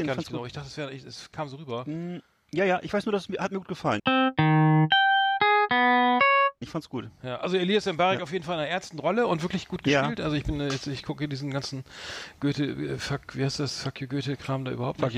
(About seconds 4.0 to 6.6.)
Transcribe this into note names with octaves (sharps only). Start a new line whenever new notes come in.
C4
D#3
G5
G#4
B3
C#5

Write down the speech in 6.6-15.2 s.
Ich fand's gut. Ja, also Elias Mbarek Ja. auf jeden Fall in einer ernsten Rolle und wirklich gut Ja. gespielt. Also ich bin äh, jetzt, ich gucke diesen ganzen Goethe, äh, fuck, wie heißt das, fuck you Goethe-Kram da überhaupt Fuck nicht.